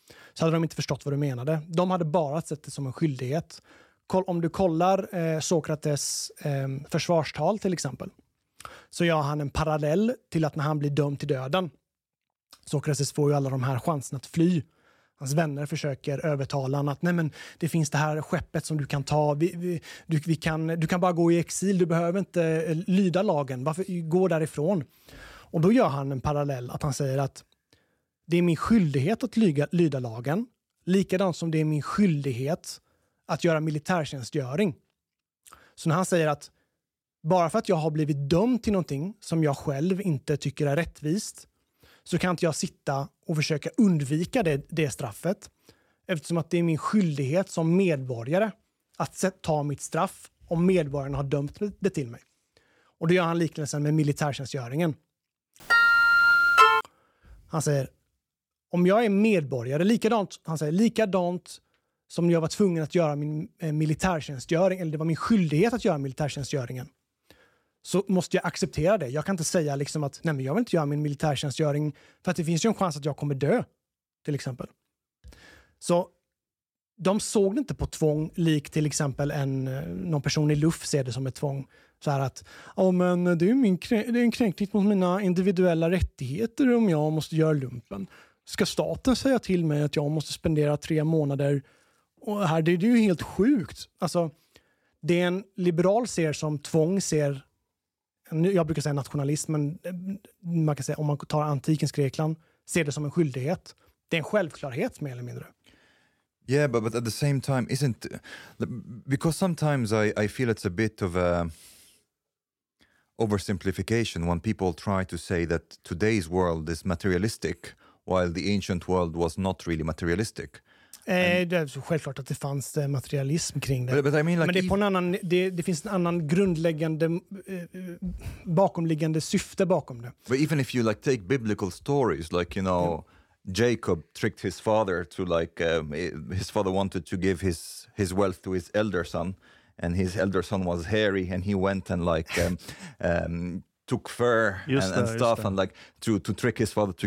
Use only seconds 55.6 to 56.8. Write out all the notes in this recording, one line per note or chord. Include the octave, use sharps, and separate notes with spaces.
A#5 F6
A4 C6 E6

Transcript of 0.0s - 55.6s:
så hade de inte förstått vad du menade. De hade bara sett det som en skyldighet. Om du kollar eh, Sokrates eh, försvarstal till exempel, så gör han en parallell till att när han blir dömd till döden, Sokrates får ju alla de här chanserna att fly. Hans vänner försöker övertala honom att Nej, men det finns det här skeppet som du kan ta. Vi, vi, du, vi kan, du kan bara gå i exil, du behöver inte eh, lyda lagen. Varför gå därifrån? Och då gör han en parallell, att han säger att det är min skyldighet att lyga, lyda lagen, likadant som det är min skyldighet att göra militärtjänstgöring. Så när han säger att bara för att jag har blivit dömd till någonting som jag själv inte tycker är rättvist, så kan inte jag sitta och försöka undvika det, det straffet. Eftersom att det är min skyldighet som medborgare att ta mitt straff om medborgarna har dömt det till mig. Och då gör han liknelsen med militärtjänstgöringen.